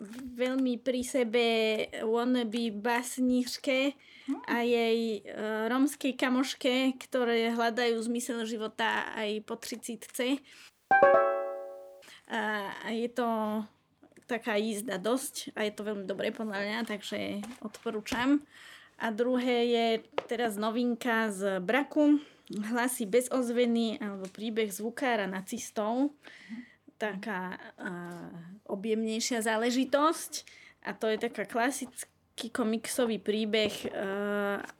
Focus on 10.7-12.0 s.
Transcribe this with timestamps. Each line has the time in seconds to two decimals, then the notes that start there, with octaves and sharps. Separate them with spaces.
10.91 G5
11.03 C#5
11.14 E5